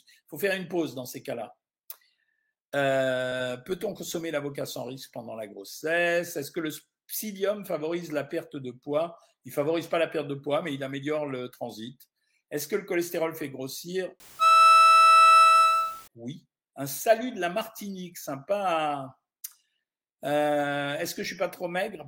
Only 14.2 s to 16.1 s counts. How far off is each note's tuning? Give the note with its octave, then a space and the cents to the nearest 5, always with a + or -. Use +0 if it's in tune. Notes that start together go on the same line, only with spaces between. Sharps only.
E5 -30 E6 +0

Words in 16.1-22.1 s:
Oui. Un salut de la Martinique, sympa. Euh, Est-ce que je suis pas trop maigre?